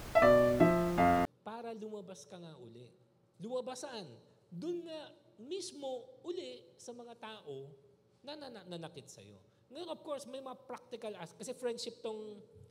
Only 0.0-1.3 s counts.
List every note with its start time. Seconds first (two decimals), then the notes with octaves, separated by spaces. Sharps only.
0.15 E5
0.22 B2 D5
0.60 F3 E5
0.98 F2 F5